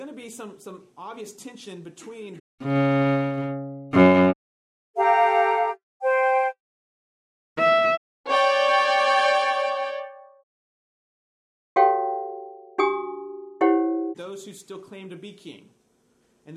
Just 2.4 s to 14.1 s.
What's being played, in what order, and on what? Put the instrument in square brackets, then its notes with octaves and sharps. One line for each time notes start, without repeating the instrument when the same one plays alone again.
[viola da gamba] C#3
F#2
[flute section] G4 A4 F5 A#5
C5 G5
[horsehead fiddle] E5
[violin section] C#5 D5 G5
[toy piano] F#4 G4 A4 C#5 F5 G5
D4 F#4 G4 G#5 D#6
E4 G4 C5 C#5 F#5